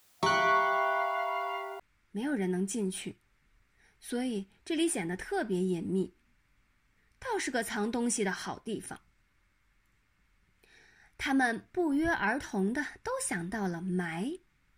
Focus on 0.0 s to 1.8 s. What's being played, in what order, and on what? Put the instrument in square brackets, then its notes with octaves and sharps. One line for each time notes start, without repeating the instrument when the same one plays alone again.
[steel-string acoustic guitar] G4 [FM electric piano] E5 A#5 [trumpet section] F5 B5 [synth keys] C#6 F#6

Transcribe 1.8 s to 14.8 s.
没有人能进去，所以这里显得特别隐秘，倒是个藏东西的好地方。他们不约而同的都想到了埋，